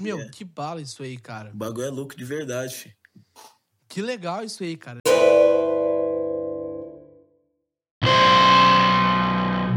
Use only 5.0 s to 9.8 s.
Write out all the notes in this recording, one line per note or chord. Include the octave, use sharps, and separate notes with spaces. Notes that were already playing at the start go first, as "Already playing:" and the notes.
D2 G2 E4 B4 C5
B1 C5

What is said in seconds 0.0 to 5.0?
Meu, é- que bala isso aí, cara. o bagulho é louco de verdade, filho. Que legal isso aí, cara.